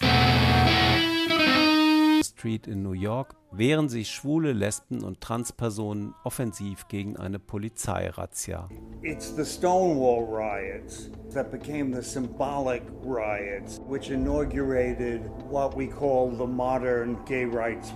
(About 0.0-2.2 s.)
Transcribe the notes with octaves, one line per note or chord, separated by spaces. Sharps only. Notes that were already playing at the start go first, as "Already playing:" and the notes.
E2 B2 A3 C4
E4
E4
D#4
C4
D#4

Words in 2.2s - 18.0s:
Street in New York wehren sich schwule, Lesben und Transpersonen offensiv gegen eine Polizeirazzia. It's the Stonewall riots that became the symbolic riots which inaugurated what we call the modern gay rights